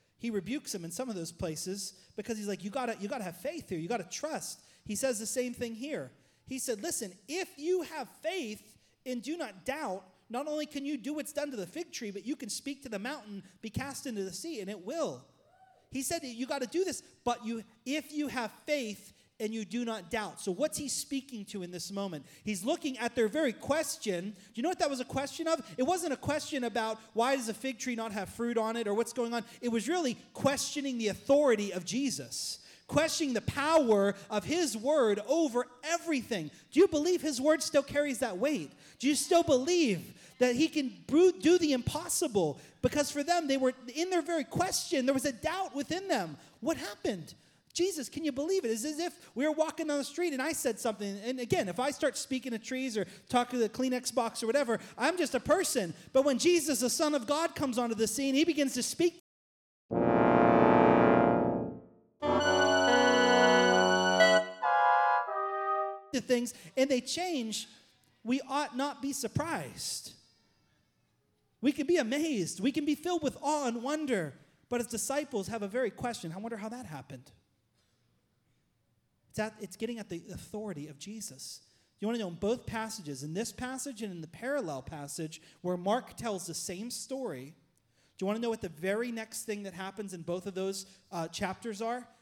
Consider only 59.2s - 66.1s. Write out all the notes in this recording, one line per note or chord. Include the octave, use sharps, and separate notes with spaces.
B1 F2 A#2 C#3 A3
F2 B2 D4
F#2 F#6
B3
E5
B4 C5 D5 F5 G#5 B5
G4 D#5